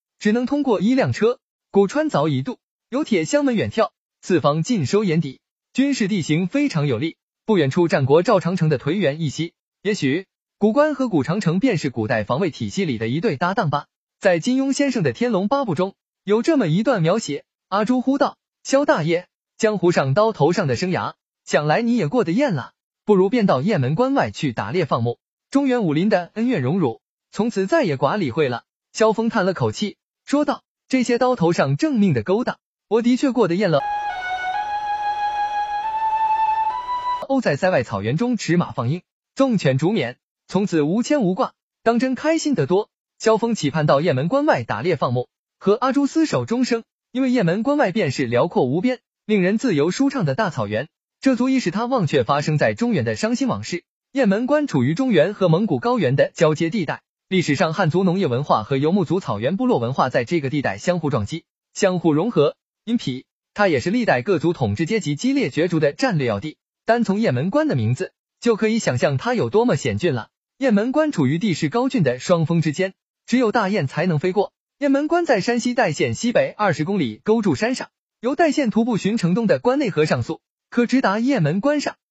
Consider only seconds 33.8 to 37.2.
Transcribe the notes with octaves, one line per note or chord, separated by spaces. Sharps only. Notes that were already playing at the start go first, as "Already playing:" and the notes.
Already playing: G#5
F#5
G#5
A5
B5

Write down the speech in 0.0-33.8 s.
只能通过一辆车。古川早已渡，有铁箱门远眺，四方尽收眼底，军事地形非常有利。不远处战国赵长城的颓垣一息，也许古关和古长城便是古代防卫体系里的一对搭档吧。在金庸先生的《天龙八部》中有这么一段描写：阿朱呼道：“萧大爷，江湖上刀头上的生涯，想来你也过得厌了，不如便到雁门关外去打猎放牧。中原武林的恩怨荣辱，从此再也寡理会了。”萧峰叹了口气。说道：“这些刀头上正命的勾当，我的确过得厌了。